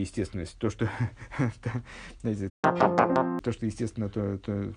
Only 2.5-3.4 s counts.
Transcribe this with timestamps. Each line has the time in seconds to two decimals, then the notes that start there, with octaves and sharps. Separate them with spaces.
2.64 C3 D#3 F3
2.80 G#2 C3
2.87 F3
2.98 F#2 A#2
3.10 C4
3.16 C3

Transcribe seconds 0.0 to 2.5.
естественность, то, что, знаете,